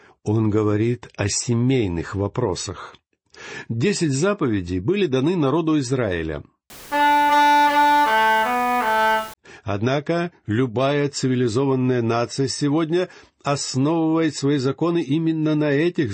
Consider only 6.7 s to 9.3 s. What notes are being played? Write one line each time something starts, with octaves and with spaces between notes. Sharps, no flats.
D4
D4
D4
A3
B3
A3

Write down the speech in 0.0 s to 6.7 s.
Он говорит о семейных вопросах. Десять заповедей были даны народу Израиля.